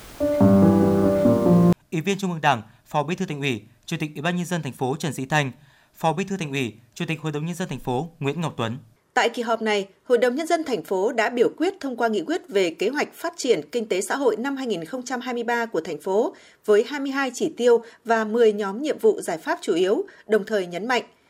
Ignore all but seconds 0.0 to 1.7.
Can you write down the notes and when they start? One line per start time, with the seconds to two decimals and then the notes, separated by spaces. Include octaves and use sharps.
0.20 D4
0.41 G2
0.62 E3
0.82 G3
1.03 D4
1.25 A#2
1.46 F3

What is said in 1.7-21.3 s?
Ủy viên Trung ương Đảng, Phó Bí thư Thành ủy, Chủ tịch Ủy ban nhân dân thành phố Trần Sĩ Thanh, Phó Bí thư Thành ủy, Chủ tịch Hội đồng nhân dân thành phố Nguyễn Ngọc Tuấn. Tại kỳ họp này, Hội đồng Nhân dân thành phố đã biểu quyết thông qua nghị quyết về kế hoạch phát triển kinh tế xã hội năm 2023 của thành phố với 22 chỉ tiêu và 10 nhóm nhiệm vụ giải pháp chủ yếu, đồng thời nhấn mạnh.